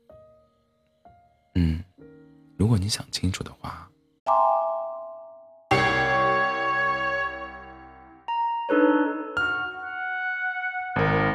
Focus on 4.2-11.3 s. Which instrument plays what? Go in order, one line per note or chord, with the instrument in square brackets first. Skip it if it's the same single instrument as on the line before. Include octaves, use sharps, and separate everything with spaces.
[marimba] E5 G5 G#5 A#5 C6 D6
[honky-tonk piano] C2 G4 C7 [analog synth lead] C#5
[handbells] A#5
D4 D#4 A4 B4 C#5
[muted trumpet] F#4 [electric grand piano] F6
[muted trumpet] F#5
[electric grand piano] G#1 A#4